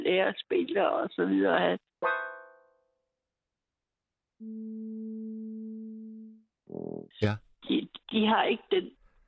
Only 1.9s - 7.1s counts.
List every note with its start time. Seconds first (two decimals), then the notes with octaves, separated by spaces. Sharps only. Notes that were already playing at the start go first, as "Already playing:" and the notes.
2.02 B4 C5 E5 A5 C#6 D#6
4.41 A3
6.68 E1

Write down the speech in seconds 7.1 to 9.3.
Ja. De, de har ikke den,